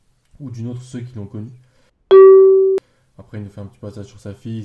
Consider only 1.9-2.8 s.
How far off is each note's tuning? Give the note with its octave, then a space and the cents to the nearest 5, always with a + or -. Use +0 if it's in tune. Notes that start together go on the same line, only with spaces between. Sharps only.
G4 -35